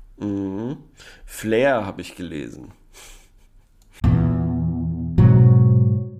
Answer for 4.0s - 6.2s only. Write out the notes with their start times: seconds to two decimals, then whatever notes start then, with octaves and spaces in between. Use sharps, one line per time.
4.04 E2 A#2 C#4
5.18 G#2 B2 F#3 C4